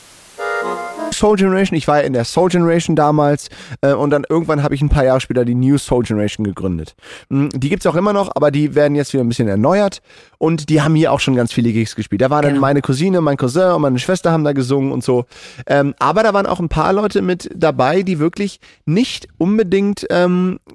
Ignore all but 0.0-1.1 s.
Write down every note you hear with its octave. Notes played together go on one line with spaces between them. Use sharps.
G#4 A#4 B4 D5 F5 A#5
F#3 B3 F4 G#4
F5
A3 D#4 E4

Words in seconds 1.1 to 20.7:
Soul Generation. Ich war ja in der Soul Generation damals äh, und dann irgendwann habe ich ein paar Jahre später die New Soul Generation gegründet. Mm, Die gibt's auch immer noch, aber die werden jetzt wieder ein bisschen erneuert und die haben hier auch schon ganz viele Gigs gespielt. Da war dann Genau. meine Cousine, mein Cousin und meine Schwester haben da gesungen und so. Ähm, aber da waren auch ein paar Leute mit dabei, die wirklich nicht unbedingt ähm,